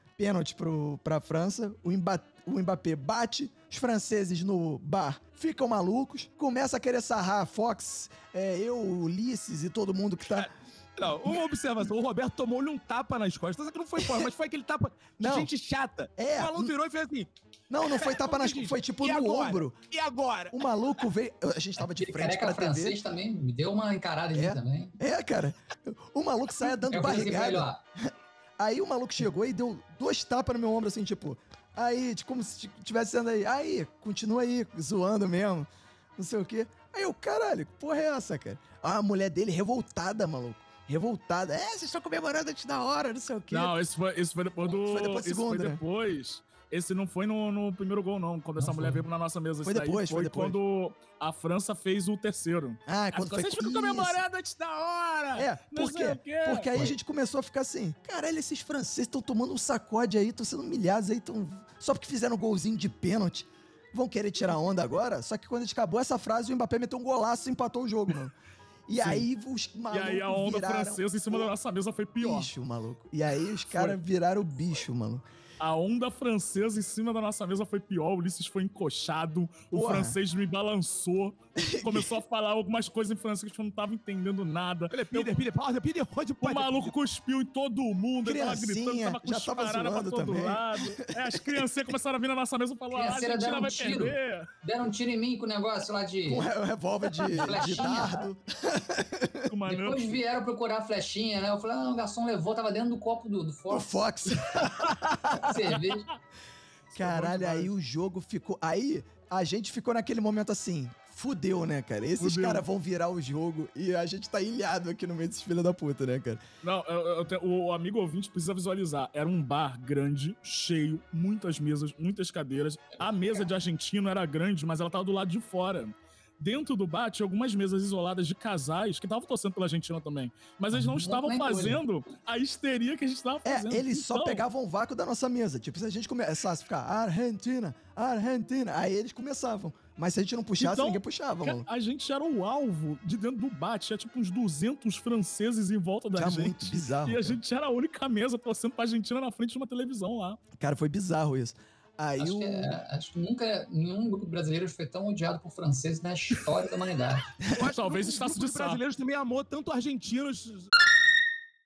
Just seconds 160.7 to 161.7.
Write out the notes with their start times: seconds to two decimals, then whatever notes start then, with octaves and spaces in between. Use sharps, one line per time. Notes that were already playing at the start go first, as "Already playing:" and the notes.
160.73 F6
160.80 A6
160.86 A#6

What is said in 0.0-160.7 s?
pênalti pro, pra França, o, Mba, o Mbappé bate, os franceses no bar ficam malucos, começa a querer sarrar Fox, é, eu, Ulisses e todo mundo que tá... Não, uma observação. O Roberto tomou-lhe um tapa nas costas. Só que não foi forte, mas foi aquele tapa de Não. gente chata. É. O maluco virou e fez assim. Não, não foi tapa nas... Foi tipo e no agora? ombro. E agora? O maluco veio... A gente tava de Aquele frente pra TV. francês também me deu uma encarada em É. mim também. É, cara. O maluco saia dando Eu barrigada. Aí o maluco chegou e deu dois tapas no meu ombro, assim, tipo, aí, tipo, como se tivesse sendo aí, aí, continua aí, zoando mesmo, não sei o quê. Aí eu, caralho, que porra é essa, cara? Ah, a mulher dele revoltada, maluco. Revoltada. É, vocês estão comemorando antes da hora, não sei o quê. Não, esse foi, esse foi depois do. Foi depois do esse segundo, foi né? depois. Esse não foi no, no primeiro gol, não. Quando essa Não mulher foi. veio na nossa mesa. Foi depois, foi depois. quando a França fez o terceiro. Ah, quando foi... Vocês ficam comemorando antes da hora! É, Não por sei quê? o quê. Porque aí a Foi. gente começou a ficar assim, caralho, esses franceses estão tomando um sacode aí, estão sendo humilhados aí, tão... só porque fizeram um golzinho de pênalti. Vão querer tirar onda agora? Só que quando a gente acabou essa frase, o Mbappé meteu um golaço e empatou o jogo, mano. E aí os E malucos aí a onda viraram francesa em cima da nossa mesa foi pior. bicho, maluco. E aí os caras viraram o bicho, mano. A onda francesa em cima da nossa mesa foi pior. O Ulisses foi encoxado. O Porra. francês me balançou. Começou a falar algumas coisas em francês que eu não tava entendendo nada. Ele é Peter, Peter, Peter, Peter, O maluco cuspiu em todo mundo, ele tava gritando, tava cusparada pra todo também. lado. É, as criancinhas começaram a vir na nossa mesa e falaram: ah, a Argentina deram um vai tiro. perder. deram um tiro em mim com o negócio lá de... Com re- revólver de, de Flechinha. dardo. Depois vieram procurar a flechinha, né? Eu falei, ah, o garçom levou, tava dentro do copo do, do O Fox, Fox. cerveja. Caralho, aí o jogo ficou. Aí a gente ficou naquele momento assim. Fudeu, né, cara? Esses caras vão virar o jogo e a gente tá ilhado aqui no meio desses filhos da puta, né, cara? Não, eu- eu tenho- o amigo ouvinte precisa visualizar. Era um bar grande, cheio, muitas mesas, muitas cadeiras. A mesa de argentino era grande, mas ela tava do lado de fora. Dentro do bar tinha algumas mesas isoladas de casais que estavam torcendo pela Argentina também. Mas eles não estavam nem fazendo a histeria que a gente tava É, fazendo. eles só Então, pegavam o vácuo da nossa mesa. Tipo, se a gente começasse a ficar Argentina, Argentina, aí eles começavam. Mas se a gente não puxasse, Então, ninguém puxava, mano. a gente era o alvo de dentro do bar. Tinha tipo uns 200 franceses em volta da Tá gente. muito bizarro. E a cara. gente era a única mesa torcendo pra Argentina na frente de uma televisão lá. Cara, foi bizarro isso. Aí Acho o. que, é, acho que nunca nenhum grupo brasileiro foi tão odiado por franceses na história da humanidade. Eu acho que Talvez os Estácio de brasileiros também amou tanto argentinos.